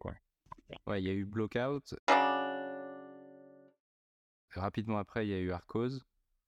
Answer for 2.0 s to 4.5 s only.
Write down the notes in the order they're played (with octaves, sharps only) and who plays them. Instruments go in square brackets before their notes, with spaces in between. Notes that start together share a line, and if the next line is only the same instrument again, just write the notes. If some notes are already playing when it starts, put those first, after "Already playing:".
[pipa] C#3 F#3 D4 D5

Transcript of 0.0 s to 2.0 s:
Quoi. Ouais, il y a eu Blockout.